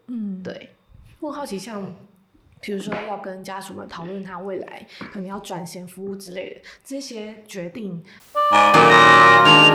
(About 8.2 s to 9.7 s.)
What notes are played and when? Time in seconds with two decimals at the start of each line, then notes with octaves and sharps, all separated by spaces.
8.36 D5
8.52 G#2
8.74 A#2 D#3 F#3 C#4
8.89 F4 A#6
9.45 D#3 G#3 D4 F7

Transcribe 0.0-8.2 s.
嗯，对。我好奇，像比如说要跟家属们讨论他未来可能要转衔服务之类的这些决定